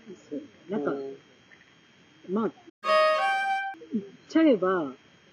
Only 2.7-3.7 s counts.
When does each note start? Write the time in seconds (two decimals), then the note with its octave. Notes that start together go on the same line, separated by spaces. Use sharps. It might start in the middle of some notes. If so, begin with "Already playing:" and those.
2.84 C#5 D#5
3.20 G5